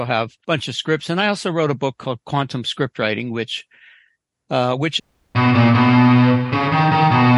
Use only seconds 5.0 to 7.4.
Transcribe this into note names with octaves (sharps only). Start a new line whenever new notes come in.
B2
A#2
B2
C#3
D#3
D#3
B2